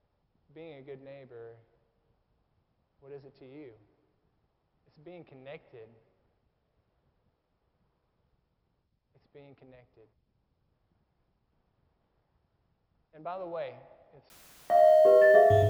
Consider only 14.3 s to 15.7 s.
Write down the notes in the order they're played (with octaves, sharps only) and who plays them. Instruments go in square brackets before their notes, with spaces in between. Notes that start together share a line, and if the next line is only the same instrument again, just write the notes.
[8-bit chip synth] D#5 [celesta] F5
[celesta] G4 B4
A6
G#4 E5 F5
[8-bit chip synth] G#2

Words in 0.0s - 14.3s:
Being a good neighbor, what is it to you? It's being connected. It's being connected. And by the way, it